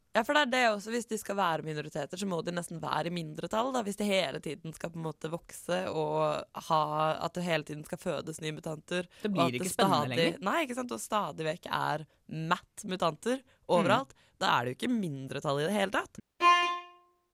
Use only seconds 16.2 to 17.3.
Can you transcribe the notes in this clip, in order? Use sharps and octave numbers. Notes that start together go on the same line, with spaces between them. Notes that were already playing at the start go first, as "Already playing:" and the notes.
F4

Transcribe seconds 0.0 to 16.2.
Ja, for det er det også. Hvis de skal være minoriteter, så må de nesten være i mindretall, da. Hvis de hele tiden skal på en måte vokse og ha At det hele tiden skal fødes nye mutanter. Det blir ikke det spennende stadig, lenger. Nei, ikke sant. Og stadig vekk er matt mutanter overalt. Mm. Da er det jo ikke mindretall i det hele tatt.